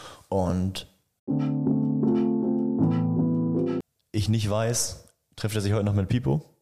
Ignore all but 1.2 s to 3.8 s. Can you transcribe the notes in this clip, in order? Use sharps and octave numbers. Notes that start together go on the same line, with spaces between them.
D3 A3 C4
D3 A3 C4
A3 C4 F4
A3 C4 F4
A2 E3 B3
A2 E3 B3
G3 C4 F4 B4